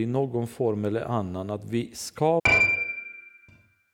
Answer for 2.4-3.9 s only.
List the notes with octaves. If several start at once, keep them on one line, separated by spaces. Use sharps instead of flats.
D7